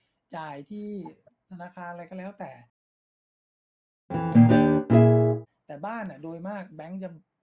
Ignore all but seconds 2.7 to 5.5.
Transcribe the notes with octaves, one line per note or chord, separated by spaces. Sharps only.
F2 E3
A#2 D#3 A#3
D#2 D4 G4 D5
A#2 E4 F#4 G#4 E5